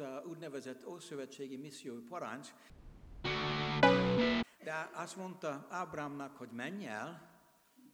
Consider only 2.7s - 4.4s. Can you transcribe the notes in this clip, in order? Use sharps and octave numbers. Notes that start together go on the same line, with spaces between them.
D3 F#4
B1 C#4 B4
A#2 E5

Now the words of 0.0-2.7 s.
a úgynevezett ószövetségi misszió parancs,